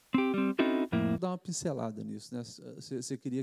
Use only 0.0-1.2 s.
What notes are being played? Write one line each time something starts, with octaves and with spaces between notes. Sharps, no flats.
C4 G4
G3 C4
C4 C#4 D#4 E4 F#4 A4
F2 A2 A#3 E4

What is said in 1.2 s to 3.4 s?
dar uma pincelada nisso. Né? Você queria